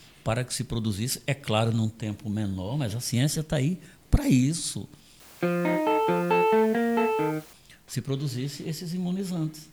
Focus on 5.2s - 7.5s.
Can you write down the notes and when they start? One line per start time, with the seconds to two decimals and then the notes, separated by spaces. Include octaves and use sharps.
5.43 F3
5.65 D#4
5.87 A4
6.08 F3
6.31 A4
6.52 A3
6.75 A#3
6.97 A4
7.19 D#3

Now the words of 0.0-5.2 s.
para que se produzisse, é claro, num tempo menor, mas a ciência está aí para isso